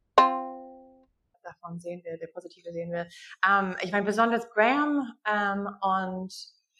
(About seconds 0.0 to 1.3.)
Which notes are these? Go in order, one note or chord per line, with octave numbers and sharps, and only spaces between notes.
C4 F4